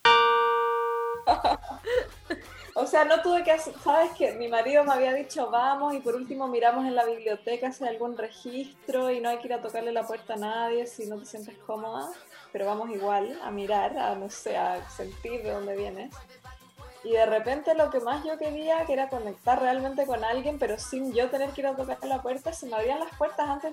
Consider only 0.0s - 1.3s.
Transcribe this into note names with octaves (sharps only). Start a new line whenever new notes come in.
A#4 A#5 D6 F#6 G6